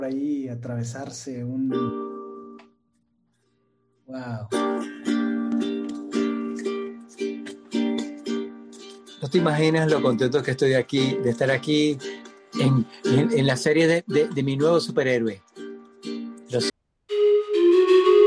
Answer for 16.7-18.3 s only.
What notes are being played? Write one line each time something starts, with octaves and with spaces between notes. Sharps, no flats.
G#4
F4
F#4
F#4
G#4